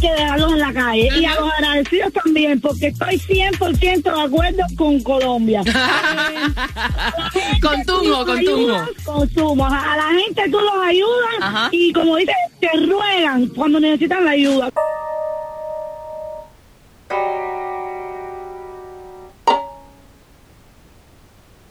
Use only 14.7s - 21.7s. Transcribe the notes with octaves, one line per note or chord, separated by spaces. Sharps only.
D5 D#5 A5 A#5
F#3 G3 D#5
C#4 A#5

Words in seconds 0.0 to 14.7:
que dejarlos en la calle. Y a los agradecidos también, porque estoy 100% de acuerdo con Colombia. Con Tunjo, con Tunjo. Consumo. A la gente tú los ayudas Ajá. y como dices, te ruegan cuando necesitan la ayuda.